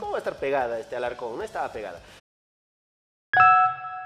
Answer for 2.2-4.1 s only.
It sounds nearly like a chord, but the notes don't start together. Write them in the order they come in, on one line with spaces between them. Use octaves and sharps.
G#6 F#5 E6